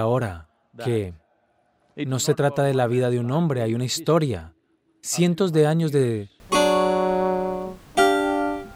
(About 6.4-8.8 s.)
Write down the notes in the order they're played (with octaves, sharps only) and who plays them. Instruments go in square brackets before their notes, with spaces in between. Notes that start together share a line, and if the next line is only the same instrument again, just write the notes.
[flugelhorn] F#3 [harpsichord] D4 G#4 [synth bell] C#6
[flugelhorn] D4 [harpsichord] G4 [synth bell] F5 G5 F6